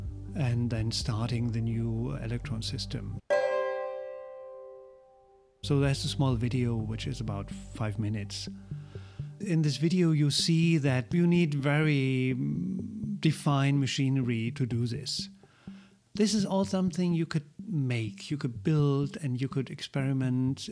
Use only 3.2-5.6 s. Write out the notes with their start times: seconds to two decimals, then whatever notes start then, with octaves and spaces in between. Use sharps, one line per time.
3.30 G4 C5 D5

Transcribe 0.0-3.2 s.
and then starting the new electron system.